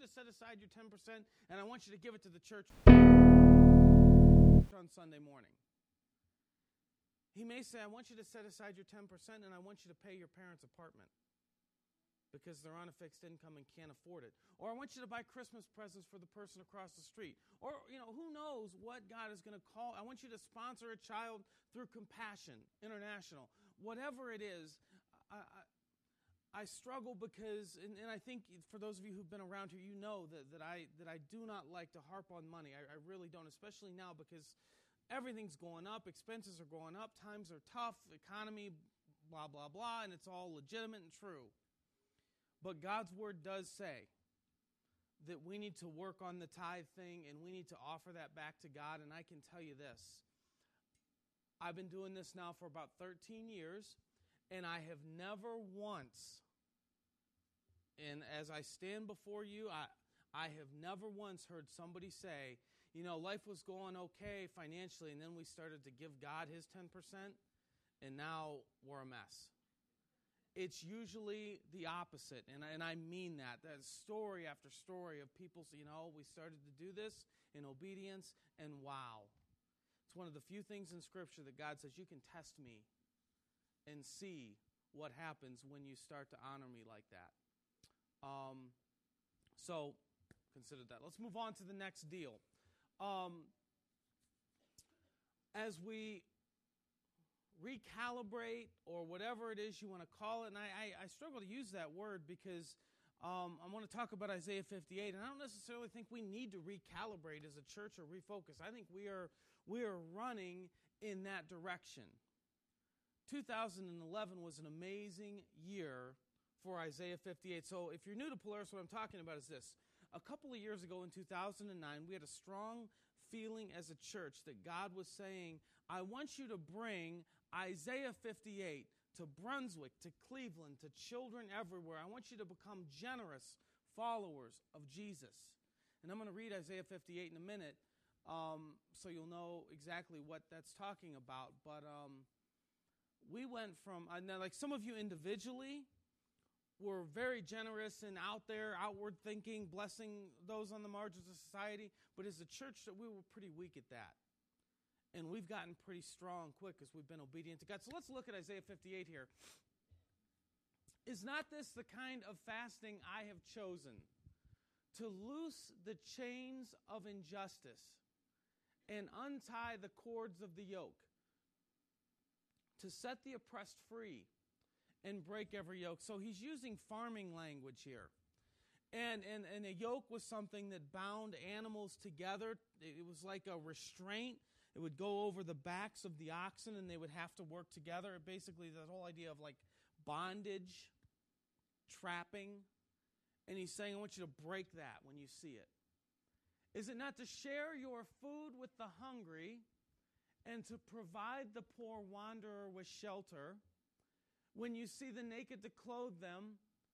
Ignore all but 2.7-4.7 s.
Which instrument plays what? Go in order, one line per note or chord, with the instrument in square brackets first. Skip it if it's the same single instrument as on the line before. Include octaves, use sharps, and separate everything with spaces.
[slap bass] D#1 B3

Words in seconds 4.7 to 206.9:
on Sunday morning. He may say, I want you to set aside your 10% and I want you to pay your parents' apartment because they're on a fixed income and can't afford it. Or I want you to buy Christmas presents for the person across the street. Or, you know, who knows what God is going to call. I want you to sponsor a child through Compassion International. Whatever it is, I, I, I struggle because, and, and, I think for those of you who've been around here, you know that, that, I, that I do not like to harp on money. I, I really don't, especially now because everything's going up, expenses are going up, times are tough, economy, blah, blah, blah, and it's all legitimate and true. But God's word does say that we need to work on the tithe thing and we need to offer that back to God. And I can tell you this I've been doing this now for about 13 years, and I have never once, and as I stand before you, I, I have never once heard somebody say, you know, life was going okay financially, and then we started to give God his 10%, and now we're a mess it's usually the opposite. And, and I mean that. That story after story of people, you know, we started to do this in obedience, and wow. It's one of the few things in Scripture that God says, you can test me and see what happens when you start to honor me like that. Um, so consider that. Let's move on to the next deal. Um, as we recalibrate or whatever it is you want to call it. And I, I, I struggle to use that word because um, I want to talk about Isaiah 58, and I don't necessarily think we need to recalibrate as a church or refocus. I think we are we are running in that direction 2011 was an amazing year for Isaiah 58. So if you're new to Polaris, what I'm talking about is this. A couple of years ago in 2009, we had a strong feeling as a church that God was saying, I want you to bring Isaiah 58 to Brunswick, to Cleveland, to children everywhere. I want you to become generous followers of Jesus. And I'm going to read Isaiah 58 in a minute um, so you'll know exactly what that's talking about. But um, we went from, now, like some of you individually, were very generous and out there, outward thinking, blessing those on the margins of society. But as a church, that we were pretty weak at that. And we've gotten pretty strong quick as we've been obedient to God. So let's look at Isaiah 58 here. Is not this the kind of fasting I have chosen? To loose the chains of injustice and untie the cords of the yoke, to set the oppressed free and break every yoke. So he's using farming language here. And, and, and a yoke was something that bound animals together. It was like a restraint. It would go over the backs of the oxen and they would have to work together. Basically, that whole idea of like bondage, trapping. And he's saying, I want you to break that when you see it. Is it not to share your food with the hungry and to provide the poor wanderer with shelter? When you see the naked to clothe them,